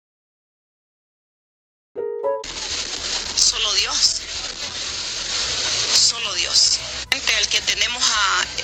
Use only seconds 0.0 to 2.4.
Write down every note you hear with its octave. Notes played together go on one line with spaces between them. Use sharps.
G#4 A#4
A4 C#5 B5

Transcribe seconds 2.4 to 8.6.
solo Dios, solo Dios. El que tenemos a,